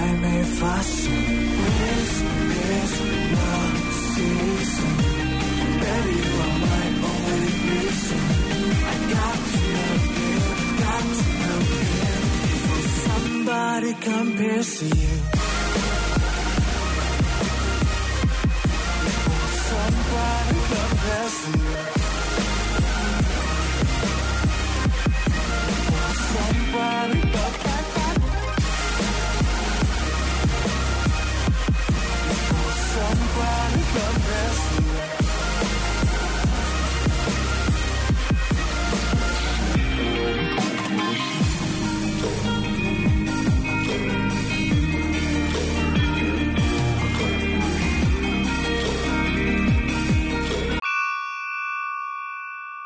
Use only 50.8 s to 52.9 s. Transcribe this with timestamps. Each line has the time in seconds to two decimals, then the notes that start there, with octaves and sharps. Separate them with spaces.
50.82 C#6 D6 F#6 D7 E7